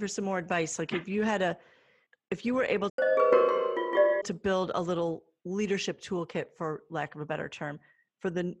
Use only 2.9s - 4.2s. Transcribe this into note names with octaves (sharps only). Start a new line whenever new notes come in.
C5 D#5
G#4 B4
F#4 G4 A#4 B4 C#5
C6
F4
F4 G4 D5